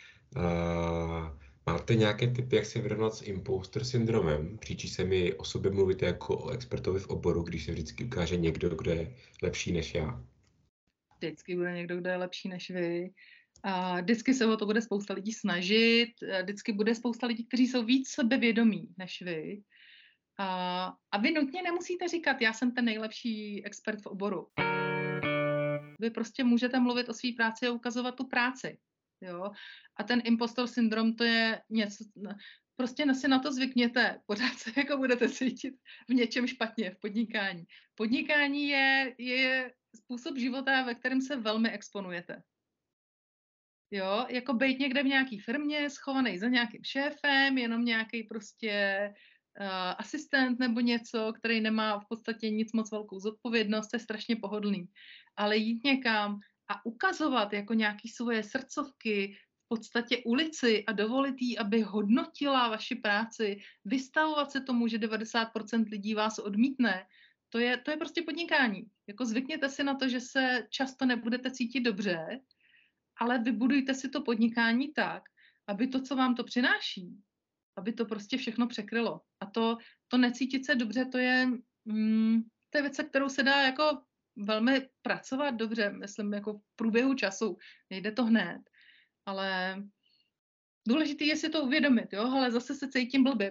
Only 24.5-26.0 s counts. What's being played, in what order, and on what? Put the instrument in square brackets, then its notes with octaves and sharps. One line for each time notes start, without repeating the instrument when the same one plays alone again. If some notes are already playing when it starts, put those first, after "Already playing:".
[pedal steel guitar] D3 F#3 A#4
D3 D4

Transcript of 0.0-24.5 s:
Uh, máte nějaké typy, jak se vyrovnat s imposter syndromem? Příčí se mi o sobě mluvit jako o expertovi v oboru, když se vždycky ukáže někdo, kdo je lepší než já? Vždycky bude někdo, kdo je lepší než vy. A vždycky se o to bude spousta lidí snažit, vždycky bude spousta lidí, kteří jsou víc sebevědomí než vy. A, a vy nutně nemusíte říkat, já jsem ten nejlepší expert v oboru.